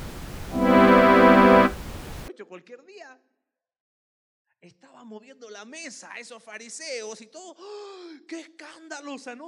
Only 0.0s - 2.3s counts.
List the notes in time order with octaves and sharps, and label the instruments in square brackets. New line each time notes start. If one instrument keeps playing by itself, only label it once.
[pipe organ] G3 B3 C4 E4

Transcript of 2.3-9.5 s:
hecho cualquier día. Estaba moviendo la mesa a esos fariseos y todo. ¡Qué escándalo! Sanó